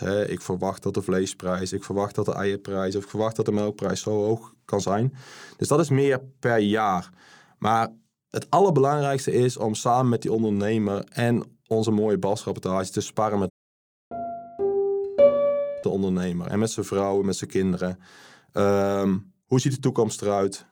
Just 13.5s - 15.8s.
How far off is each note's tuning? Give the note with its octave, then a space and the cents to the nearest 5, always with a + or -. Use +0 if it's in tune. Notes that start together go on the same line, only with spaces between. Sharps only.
F5 -30
G4 +20
D5 -45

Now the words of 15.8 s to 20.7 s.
de ondernemer. En met zijn vrouwen, met zijn kinderen. Um, hoe ziet de toekomst eruit?